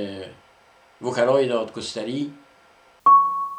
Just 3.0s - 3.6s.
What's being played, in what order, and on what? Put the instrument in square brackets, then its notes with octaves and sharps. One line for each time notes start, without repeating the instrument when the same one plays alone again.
[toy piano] C#6